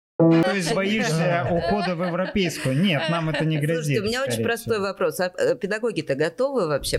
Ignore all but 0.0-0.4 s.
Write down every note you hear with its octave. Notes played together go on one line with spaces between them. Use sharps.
E3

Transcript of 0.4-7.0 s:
Ты, то есть боишься ухода в европейскую? Нет, нам это не грозит. Слушайте, у меня очень простой вопрос. А Э, педагоги-то готовы вообще?